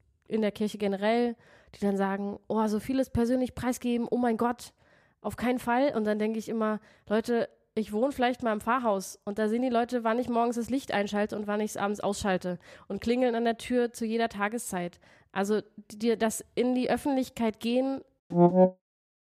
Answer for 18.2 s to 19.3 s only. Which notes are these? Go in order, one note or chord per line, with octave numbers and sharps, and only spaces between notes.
F3
F#3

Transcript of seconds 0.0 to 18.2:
in der Kirche generell, die dann sagen, oh, so vieles persönlich preisgeben, oh mein Gott, auf keinen Fall. Und dann denke ich immer, Leute, ich wohne vielleicht mal im Pfarrhaus und da sehen die Leute, wann ich morgens das Licht einschalte und wann ich es abends ausschalte und klingeln an der Tür zu jeder Tageszeit. Also die, das in die Öffentlichkeit gehen